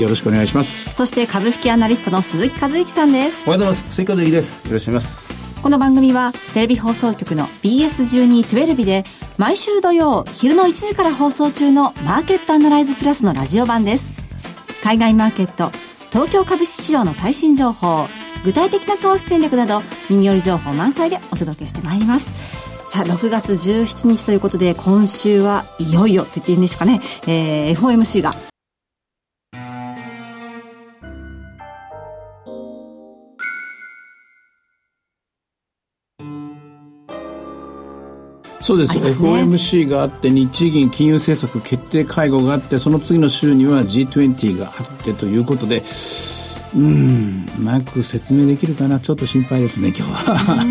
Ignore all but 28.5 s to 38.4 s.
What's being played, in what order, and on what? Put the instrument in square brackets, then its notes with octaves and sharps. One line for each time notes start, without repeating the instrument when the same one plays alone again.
[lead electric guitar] B2
A#3
[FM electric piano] C#2 G2 C3 E4 F#6 C7
D5 G5 A5 E6 G6 C7
G1 A4 A#4 D#5
A#3 C4 D#4 G4
[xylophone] F6 F#6 C7 C#7
[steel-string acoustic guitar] D3
[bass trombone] C#2 [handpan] F3 C#4 E4 [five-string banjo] D4 C5 D#5 [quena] D6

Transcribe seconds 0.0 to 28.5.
よろしくお願いします。そして株式アナリストの鈴木一之さんです。おはようございます。鈴木一之です。よろしくお願いします。この番組はテレビ放送局の BS1212 で 毎週土曜昼の1時から放送中のマーケットアナライズプラスのラジオ版です。海外マーケット、東京株式市場の最新情報、具体的な投資戦略など耳寄り情報満載でお届けしてまいります。さあ、6月17日ということで、今週はいよいよと言っていいんでしょうかね、えー、FOMC が